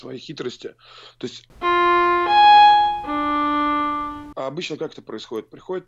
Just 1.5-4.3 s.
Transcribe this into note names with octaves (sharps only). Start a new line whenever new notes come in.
F4
G#5
D4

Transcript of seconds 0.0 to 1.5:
свои хитрости. То есть